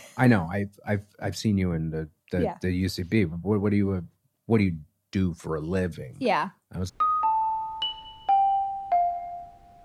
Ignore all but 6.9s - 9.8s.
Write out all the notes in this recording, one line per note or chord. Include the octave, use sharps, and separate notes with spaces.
D#6
A5
F#7
G5
F5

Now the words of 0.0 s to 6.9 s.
I know. I've I've I've seen you in the the, Yeah. the UCB. What, what do you what do you do for a living?" yeah. I was